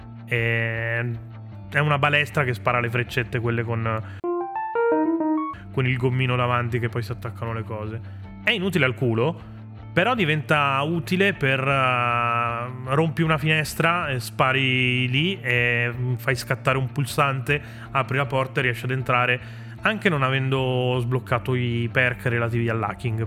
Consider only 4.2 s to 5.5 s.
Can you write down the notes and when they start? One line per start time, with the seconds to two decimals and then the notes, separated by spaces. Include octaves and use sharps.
4.24 F4
4.41 G5
4.56 A5
4.75 A#4
4.92 D#4
5.06 E4
5.20 D#4
5.38 C#6